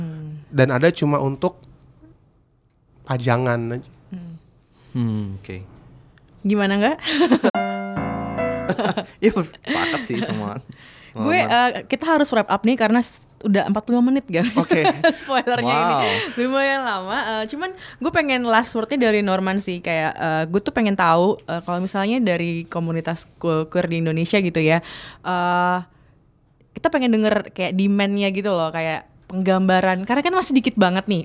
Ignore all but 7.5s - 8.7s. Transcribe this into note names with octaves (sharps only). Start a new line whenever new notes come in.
G3 F5
A1
B3 E5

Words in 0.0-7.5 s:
Dan ada cuma untuk pajangan aja. Hmm, oke. Gimana nggak?